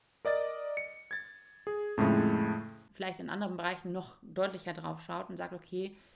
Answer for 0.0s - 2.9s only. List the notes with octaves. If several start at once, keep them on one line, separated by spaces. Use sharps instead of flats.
A#4 D5 D#5 A6
C#7
G#6 A6
G#4
F2 A2 C#3 G#3 A3